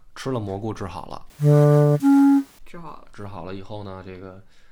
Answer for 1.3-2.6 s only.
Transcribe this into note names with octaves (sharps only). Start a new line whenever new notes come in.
D3
C#4